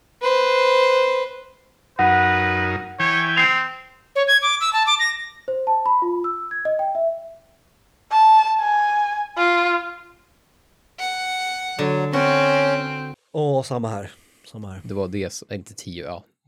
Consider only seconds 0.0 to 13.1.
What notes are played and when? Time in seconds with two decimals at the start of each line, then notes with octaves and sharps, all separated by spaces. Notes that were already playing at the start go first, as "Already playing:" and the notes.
0.21 B4 C5
1.99 F#2 D#4 A#4 B4 F#5
3.00 E3 C#5 G5 G#5
3.36 C4 C7 F7
4.16 C#5
4.27 G#6
4.42 D6
4.61 E6
4.73 A5
4.87 D6
4.99 A#6
5.48 C5
5.67 A5
5.86 B5
6.02 F4
6.24 E6
6.51 G#6
6.65 D#5
6.79 G5
6.95 E5
8.11 A5
8.60 G#5
9.37 F4
10.99 F#5
11.79 D3 F#3
12.13 C4 C#4 F#4